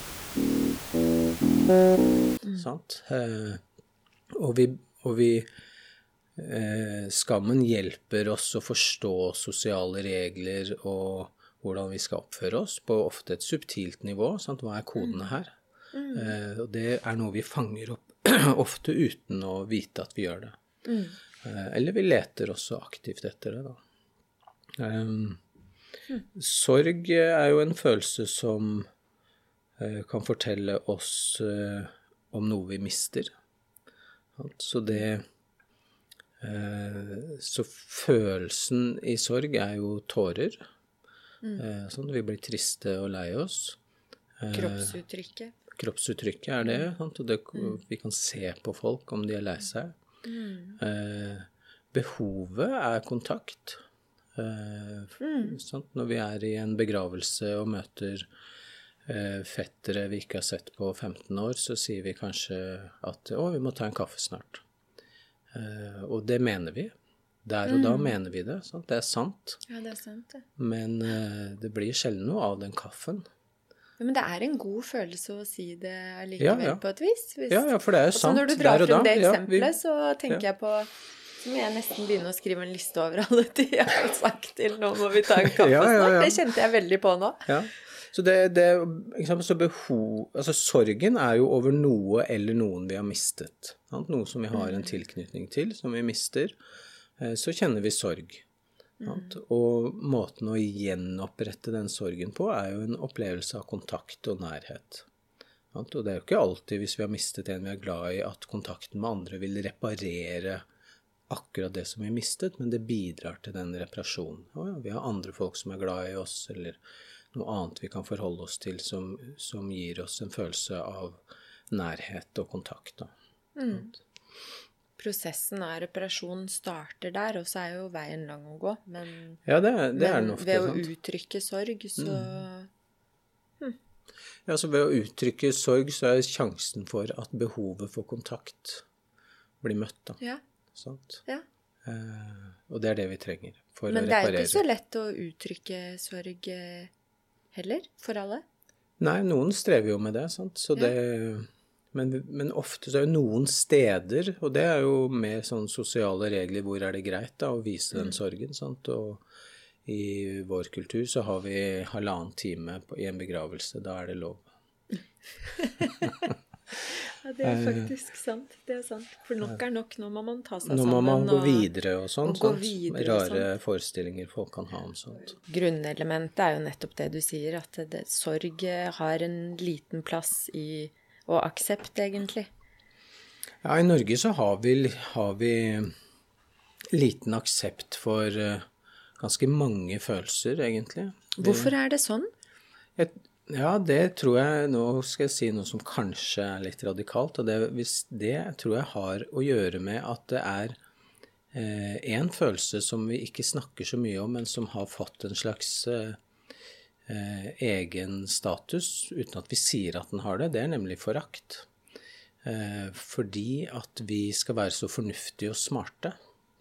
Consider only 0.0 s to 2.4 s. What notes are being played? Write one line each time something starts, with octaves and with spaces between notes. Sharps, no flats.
D#1
E2
E1
F#3
B1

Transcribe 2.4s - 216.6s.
sant? Eh, og vi, og vi Skammen hjelper oss å forstå sosiale regler og hvordan vi skal oppføre oss på ofte et subtilt nivå. Sant? Hva er kodene her? Eh, og det er noe vi fanger opp ofte uten å vite at vi gjør det. Eh, eller vi leter også aktivt etter det, da. Ehm, Sorg er jo en følelse som eh, kan fortelle oss eh, om noe vi mister. Så det eh, Så følelsen i sorg er jo tårer. Eh, sånn, vi blir triste og lei oss. Kroppsuttrykket. Kroppsuttrykket er det, sant? og det, vi kan se på folk om de er lei seg. Eh, behovet er kontakt. Eh, sant? Når vi er i en begravelse og møter eh, fettere vi ikke har sett på 15 år, så sier vi kanskje at å, vi må ta en kaffe snart. Eh, og det mener vi. Der og da mener vi det. Sant? Det er sant. Ja, det er sant, det. Men eh, det blir sjelden noe av den kaffen. Ja, men det er en god følelse å si det allikevel, Ja, ja. på et vis. Hvis, Ja, ja, for det er jo Og da. sant når du drar frem det eksempelet, vi- så tenker jeg på Så må jeg nesten begynne å skrive en liste over alle de jeg har sagt til nå må vi ta en kaffe snart. Det kjente jeg veldig på nå. Ja. Så, det, det, sant, så behov, altså sorgen er jo over noe eller noen vi har mistet. Sant? Noe som vi har en tilknytning til, som vi mister. Eh, Så kjenner vi sorg. Sant? Og måten å gjenopprette den sorgen på er jo en opplevelse av kontakt og nærhet. Og det er jo ikke alltid, hvis vi har mistet en vi er glad i, at kontakten med andre vil reparere akkurat det som vi mistet, men det bidrar til den reparasjonen. Å ja, vi har andre folk som er glad i oss, eller noe annet vi kan forholde oss til som, som gir oss en følelse av nærhet og kontakt. Da. Prosessen av reparasjon starter der, og så er jo veien lang å gå. Men, Ja, det, det men ofte. ved å sant? uttrykke sorg, så Ja, så ved å uttrykke sorg, så er sjansen for at behovet for kontakt blir møtt. Da, Ja. sant? ja. Eh, og det er det vi trenger for Men å det er ikke så lett å uttrykke sorg eh, heller, for alle. Nei, noen strever jo med det, sant. Så Ja. det, men, men ofte så er jo noen steder, og det er jo mer sånn sosiale regler, hvor er det greit da å vise Mm. den sorgen, sant. Og i vår kultur så har vi halvannen time på, i en begravelse, da er det lov. Ja, det er faktisk sant. Det er sant. For nok er nok. Nå må man ta seg Nå må man gå videre og sånn. videre og Rare forestillinger folk kan ha om sånt. Grunnelementet er jo nettopp det du sier, at det, sorg har en liten plass i Og aksept, egentlig. Ja, i Norge så har vi, har vi liten aksept for eh, ganske mange følelser, egentlig. Hvorfor er det sånn? Et, ja, det tror jeg Nå skal jeg si noe som kanskje er litt radikalt. og Det, det tror jeg har å gjøre med at det er én følelse som vi ikke snakker så mye om, men som har fått en slags eh, eh, egen status, uten at vi sier at den har det. Det er nemlig forakt. Eh, fordi at vi skal være så fornuftige og smarte.